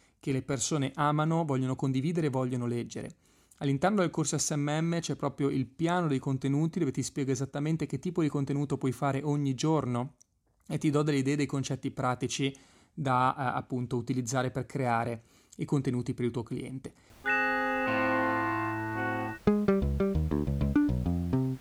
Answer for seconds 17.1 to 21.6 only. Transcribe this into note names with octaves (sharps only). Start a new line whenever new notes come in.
C4 G#4 F#6 A#6 E7
A2 F4
C4 F#4
G#3
G3
C#2
G3
D#2
D2
C#2
C#2
D4
B1
F2
C3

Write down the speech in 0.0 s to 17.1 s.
che le persone amano, vogliono condividere, vogliono leggere. All'interno del corso SMM c'è proprio il piano dei contenuti dove ti spiego esattamente che tipo di contenuto puoi fare ogni giorno e ti do delle idee dei concetti pratici da eh, appunto utilizzare per creare i contenuti per il tuo cliente.